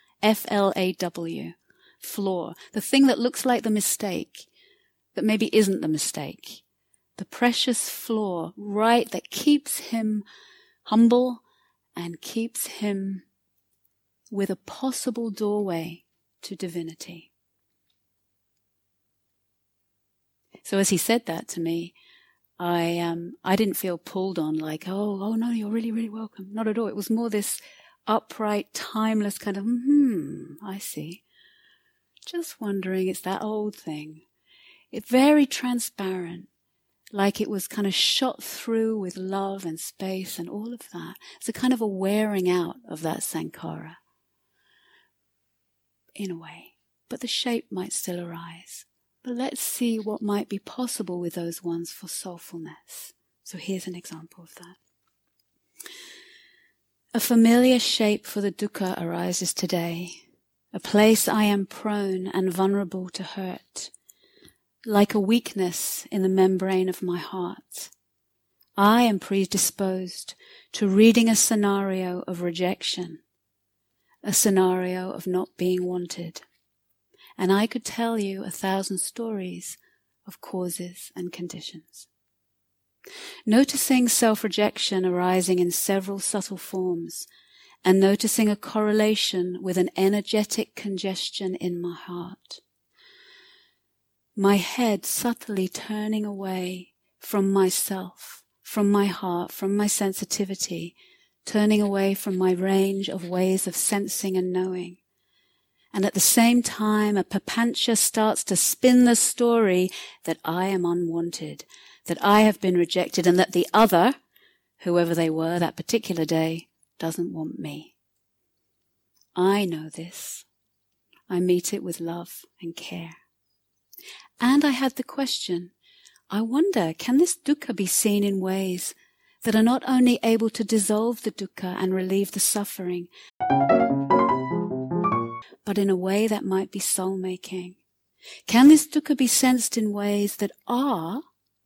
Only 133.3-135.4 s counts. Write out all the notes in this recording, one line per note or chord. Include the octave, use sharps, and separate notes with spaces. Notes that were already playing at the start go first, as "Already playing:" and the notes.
F#5
C#3 G5
F5
F#3 A#3 C#4 E5
F5
C#3
F#3 A#3 C#4 B5
C6
C3 B5
F3 G#3
C3
F3 G#3
D6
A#2 C#6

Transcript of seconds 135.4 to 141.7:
but in a way that might be soul making? Can this dukkha be sensed in ways that are,